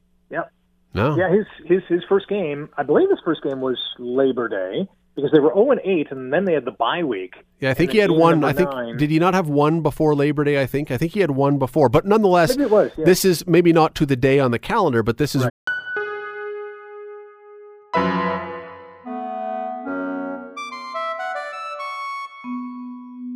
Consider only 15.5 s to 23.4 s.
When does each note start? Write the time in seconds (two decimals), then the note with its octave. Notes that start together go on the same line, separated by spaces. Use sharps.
15.67 F#6
15.96 G#4
17.94 F#2 F3 B4 E5 B5
19.05 A3 B3
19.84 F#2 B3 C#4
20.57 D6
20.72 C6
20.95 E5
21.19 F#5
21.35 D5
21.52 E6
21.79 C#6
22.44 B3